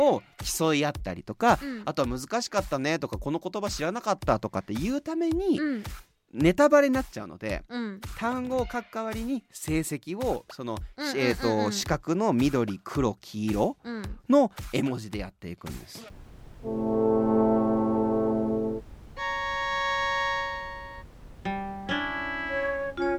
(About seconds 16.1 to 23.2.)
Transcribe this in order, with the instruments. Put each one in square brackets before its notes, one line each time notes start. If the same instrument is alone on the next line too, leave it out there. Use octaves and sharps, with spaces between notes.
[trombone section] A2 C3 A3
[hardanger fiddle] C#5 A#5
[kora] G3
[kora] C#4 D4 [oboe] E4
[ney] C#5
[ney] C#4 [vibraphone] F4 C#5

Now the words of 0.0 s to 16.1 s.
を競い合ったりとか、うん。あとは難しかったねとかこの言葉知らなかったとかって言うためにうんネタバレになっちゃうのでうん。単語を書く代わりに成績をその、うんうんうんうん。えー、と四角の緑黒黄色うん。の絵文字でやっていくんです。